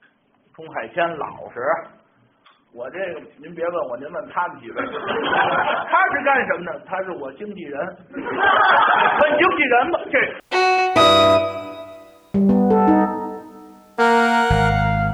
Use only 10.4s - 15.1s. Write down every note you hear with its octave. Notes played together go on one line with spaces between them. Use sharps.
F#4
G2 E4 D#6
G3
B3
A4
D#4
A#3 A#4 F#5
G#1 F5